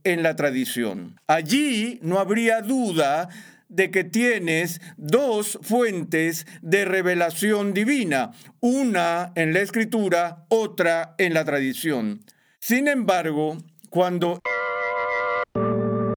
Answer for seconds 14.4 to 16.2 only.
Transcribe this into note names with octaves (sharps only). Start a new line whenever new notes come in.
B4 D5 F5 B5 C6
A#2 G3 A3 D5